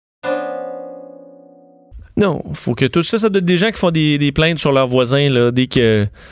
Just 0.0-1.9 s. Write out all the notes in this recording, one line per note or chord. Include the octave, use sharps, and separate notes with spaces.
F3 B3 C#4 D4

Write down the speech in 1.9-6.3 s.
Non, faut que tout ça, ça doit être des gens qui font des, des plaintes sur leurs voisins, là, dès que